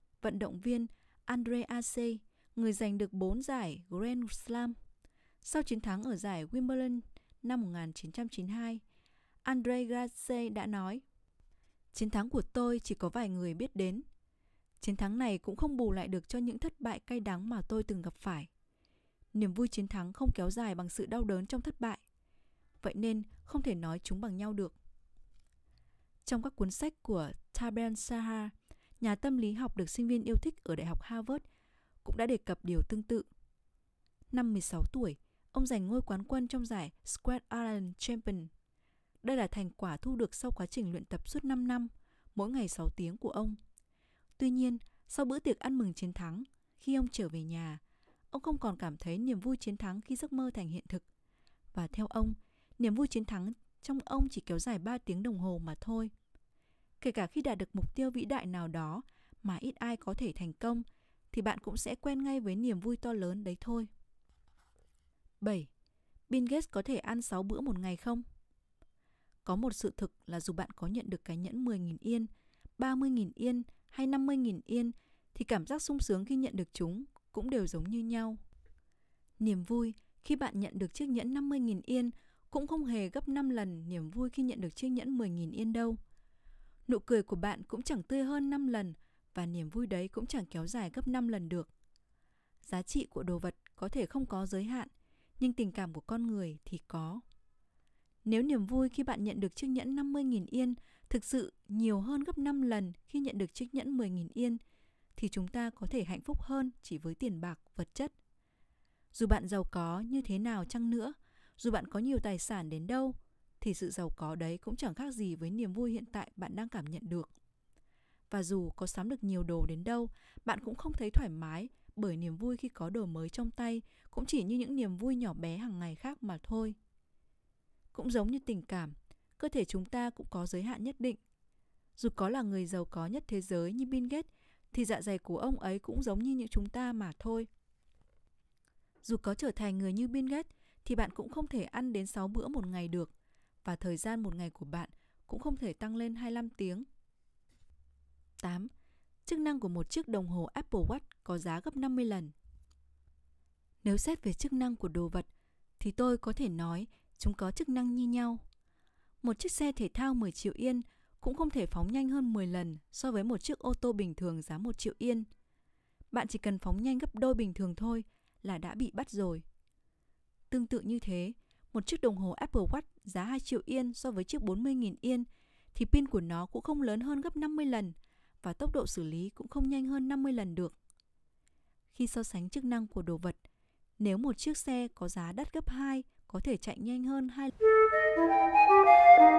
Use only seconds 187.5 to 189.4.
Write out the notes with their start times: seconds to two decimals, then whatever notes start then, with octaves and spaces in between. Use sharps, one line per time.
187.61 A4
187.92 D#5
188.16 E4
188.29 G5
188.53 G#5
188.69 G4
188.85 F5
189.19 D#4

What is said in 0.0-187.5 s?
vận động viên Andre Ace, người giành được 4 giải Grand Slam. Sau chiến thắng ở giải Wimbledon năm 1992, Andre Grace đã nói Chiến thắng của tôi chỉ có vài người biết đến. Chiến thắng này cũng không bù lại được cho những thất bại cay đắng mà tôi từng gặp phải. Niềm vui chiến thắng không kéo dài bằng sự đau đớn trong thất bại. Vậy nên không thể nói chúng bằng nhau được. Trong các cuốn sách của Taben Sahar, nhà tâm lý học được sinh viên yêu thích ở Đại học Harvard, cũng đã đề cập điều tương tự. Năm 16 tuổi, ông giành ngôi quán quân trong giải Square Island Champion. Đây là thành quả thu được sau quá trình luyện tập suốt 5 năm, mỗi ngày 6 tiếng của ông. Tuy nhiên, sau bữa tiệc ăn mừng chiến thắng, khi ông trở về nhà, ông không còn cảm thấy niềm vui chiến thắng khi giấc mơ thành hiện thực. Và theo ông, niềm vui chiến thắng trong ông chỉ kéo dài 3 tiếng đồng hồ mà thôi. Kể cả khi đạt được mục tiêu vĩ đại nào đó mà ít ai có thể thành công, thì bạn cũng sẽ quen ngay với niềm vui to lớn đấy thôi. 7. Bill Gates có thể ăn 6 bữa một ngày không? Có một sự thực là dù bạn có nhận được cái nhẫn 10.000 yên, 30.000 yên hay 50.000 yên thì cảm giác sung sướng khi nhận được chúng cũng đều giống như nhau. Niềm vui khi bạn nhận được chiếc nhẫn 50.000 yên cũng không hề gấp 5 lần niềm vui khi nhận được chiếc nhẫn 10.000 yên đâu. Nụ cười của bạn cũng chẳng tươi hơn 5 lần và niềm vui đấy cũng chẳng kéo dài gấp 5 lần được. Giá trị của đồ vật có thể không có giới hạn, nhưng tình cảm của con người thì có. Nếu niềm vui khi bạn nhận được chiếc nhẫn 50.000 yên thực sự nhiều hơn gấp 5 lần khi nhận được chiếc nhẫn 10.000 yên, thì chúng ta có thể hạnh phúc hơn chỉ với tiền bạc, vật chất. Dù bạn giàu có như thế nào chăng nữa, dù bạn có nhiều tài sản đến đâu, thì sự giàu có đấy cũng chẳng khác gì với niềm vui hiện tại bạn đang cảm nhận được. Và dù có sắm được nhiều đồ đến đâu, bạn cũng không thấy thoải mái bởi niềm vui khi có đồ mới trong tay cũng chỉ như những niềm vui nhỏ bé hàng ngày khác mà thôi. Cũng giống như tình cảm, cơ thể chúng ta cũng có giới hạn nhất định. Dù có là người giàu có nhất thế giới như Bill Gates, thì dạ dày của ông ấy cũng giống như những chúng ta mà thôi. Dù có trở thành người như Bill Gates, thì bạn cũng không thể ăn đến 6 bữa một ngày được, và thời gian một ngày của bạn cũng không thể tăng lên 25 tiếng. 8. Chức năng của một chiếc đồng hồ Apple Watch có giá gấp 50 lần. Nếu xét về chức năng của đồ vật, thì tôi có thể nói chúng có chức năng như nhau. Một chiếc xe thể thao 10 triệu yên cũng không thể phóng nhanh hơn 10 lần so với một chiếc ô tô bình thường giá 1 triệu yên. Bạn chỉ cần phóng nhanh gấp đôi bình thường thôi là đã bị bắt rồi. Tương tự như thế, một chiếc đồng hồ Apple Watch giá 2 triệu yên so với chiếc 40.000 yên thì pin của nó cũng không lớn hơn gấp 50 lần và tốc độ xử lý cũng không nhanh hơn 50 lần được. Khi so sánh chức năng của đồ vật, Nếu một chiếc xe có giá đắt gấp 2 có thể chạy nhanh hơn 2